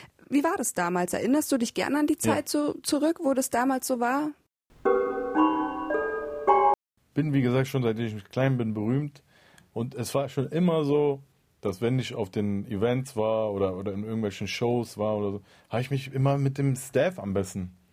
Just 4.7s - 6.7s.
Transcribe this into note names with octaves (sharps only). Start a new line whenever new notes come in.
C#4 G4 A#4 B4 D#6
C#4 D#4 C5 B5 C#6
A4 D5
G4 C#5 G#5 A#5 C6